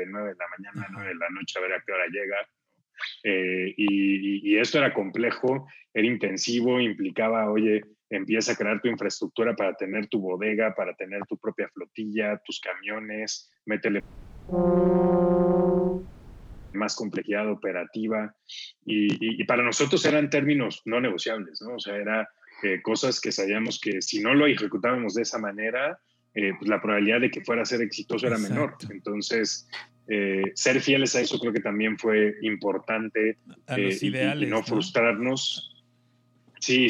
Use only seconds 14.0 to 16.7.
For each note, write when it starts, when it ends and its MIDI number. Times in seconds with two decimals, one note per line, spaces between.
14.51 15.98 53
14.51 15.98 54